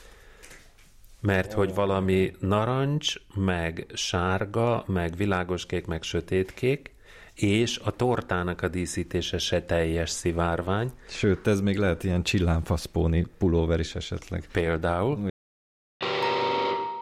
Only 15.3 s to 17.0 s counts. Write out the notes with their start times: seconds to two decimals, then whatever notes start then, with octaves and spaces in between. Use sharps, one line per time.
16.02 G4 A#4 B4
16.23 A#5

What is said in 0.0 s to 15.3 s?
mert hogy valami narancs, meg sárga, meg világoskék, meg sötétkék, és a tortának a díszítése se teljes szivárvány, Sőt, ez még lehet ilyen csillámfaszpóni pulóver is esetleg. például.